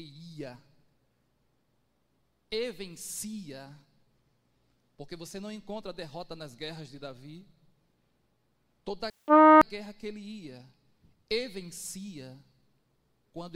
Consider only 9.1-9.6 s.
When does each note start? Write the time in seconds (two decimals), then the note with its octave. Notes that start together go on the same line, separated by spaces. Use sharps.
9.30 D#4